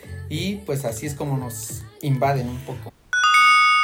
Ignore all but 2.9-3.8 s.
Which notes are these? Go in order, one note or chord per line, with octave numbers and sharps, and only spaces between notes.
F#6
D#6
C#7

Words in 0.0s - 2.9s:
y pues así es como nos invaden un poco.